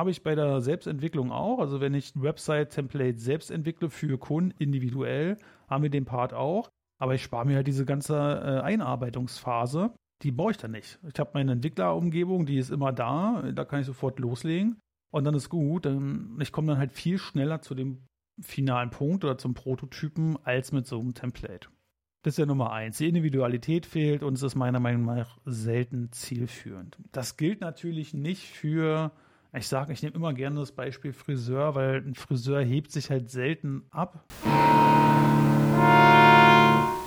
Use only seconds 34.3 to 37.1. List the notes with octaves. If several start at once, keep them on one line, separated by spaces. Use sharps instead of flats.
A2 D3 C4 D#4
D#4 F4 F#4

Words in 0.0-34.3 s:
habe ich bei der Selbstentwicklung auch. Also wenn ich Website-Template selbst entwickle für Kunden individuell, haben wir den Part auch. Aber ich spare mir halt diese ganze äh, Einarbeitungsphase die brauche ich dann nicht. Ich habe meine Entwicklerumgebung, die ist immer da, da kann ich sofort loslegen und dann ist gut. Ich komme dann halt viel schneller zu dem finalen Punkt oder zum Prototypen als mit so einem Template. Das ist ja Nummer eins. Die Individualität fehlt und es ist meiner Meinung nach selten zielführend. Das gilt natürlich nicht für ich sage, ich nehme immer gerne das Beispiel Friseur, weil ein Friseur hebt sich halt selten ab.